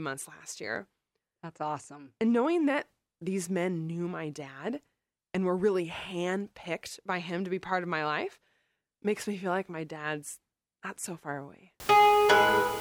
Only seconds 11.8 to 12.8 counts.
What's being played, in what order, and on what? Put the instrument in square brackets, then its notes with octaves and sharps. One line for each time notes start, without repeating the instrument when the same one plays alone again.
[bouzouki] G#4
A2 G#3 B4